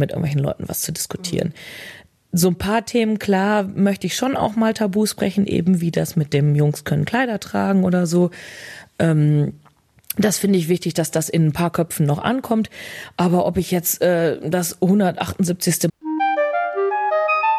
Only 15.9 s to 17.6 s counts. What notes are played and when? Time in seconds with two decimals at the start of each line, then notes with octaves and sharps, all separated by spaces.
16.04 D#4
16.20 G5
16.37 D5
16.53 F5
16.75 G4
16.91 G#5
17.11 D#5
17.28 D#6
17.43 A5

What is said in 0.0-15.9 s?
mit irgendwelchen Leuten was zu diskutieren. So ein paar Themen, klar, möchte ich schon auch mal Tabus brechen, eben wie das mit dem Jungs können Kleider tragen oder so. Ähm, das finde ich wichtig, dass das in ein paar Köpfen noch ankommt. Aber ob ich jetzt äh, das 178.